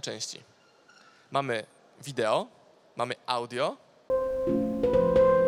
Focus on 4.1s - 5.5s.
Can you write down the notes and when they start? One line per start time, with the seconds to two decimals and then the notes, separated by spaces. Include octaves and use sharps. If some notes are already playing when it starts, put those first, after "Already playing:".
Already playing: C5
4.47 A3 C#4 F4
4.83 B4
4.94 F3 C5
5.16 C5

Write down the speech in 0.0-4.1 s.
części. Mamy wideo, mamy audio,